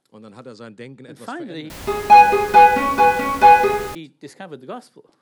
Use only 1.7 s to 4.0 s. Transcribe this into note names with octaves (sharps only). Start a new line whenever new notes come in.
G#4
B4 G#5
G#4
B4 G#5
C#4
B4 G#5
C#4
B4 G#5
G#4